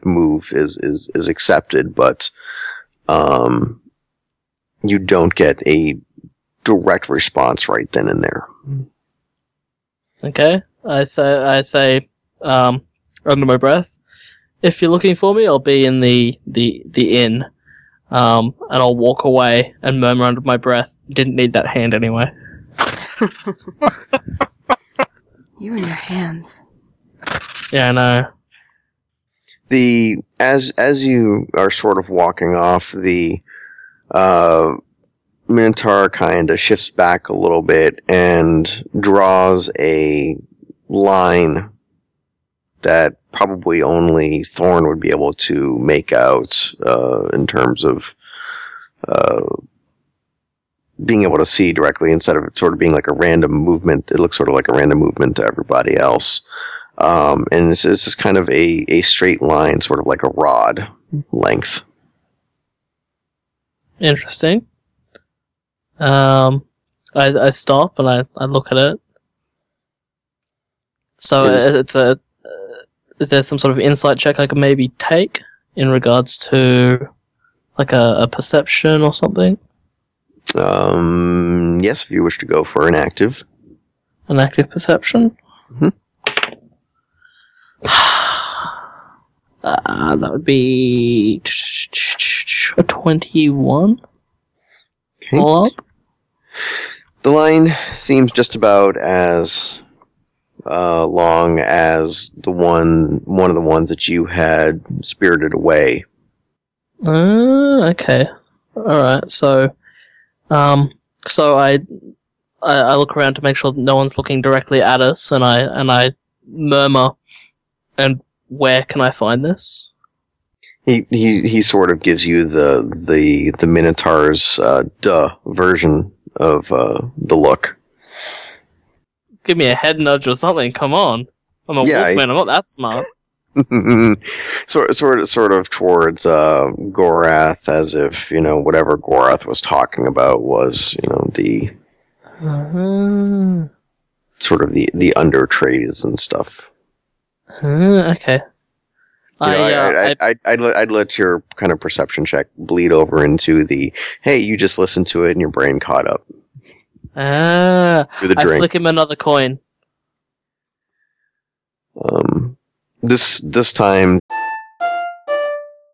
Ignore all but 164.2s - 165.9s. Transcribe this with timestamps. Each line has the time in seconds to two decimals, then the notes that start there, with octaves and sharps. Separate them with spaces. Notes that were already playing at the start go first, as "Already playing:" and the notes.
164.31 A5
164.81 F5
165.28 D5